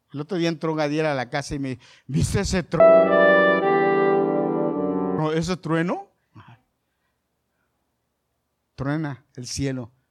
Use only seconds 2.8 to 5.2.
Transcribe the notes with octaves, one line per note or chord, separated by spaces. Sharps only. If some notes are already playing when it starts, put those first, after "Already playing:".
Already playing: F#2 E3 G3 E5
D5
E2 D3 G3 G4
D4
F#2 D3 G3